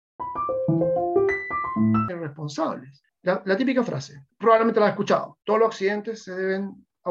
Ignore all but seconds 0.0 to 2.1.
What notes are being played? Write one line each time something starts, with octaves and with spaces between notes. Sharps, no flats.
B5
D6
C5
E3
C5
F4
G4
B6
D6
C6
A2
E6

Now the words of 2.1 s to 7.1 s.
irresponsables. La, la, típica frase, probablemente la has escuchado, todos los accidentes se deben a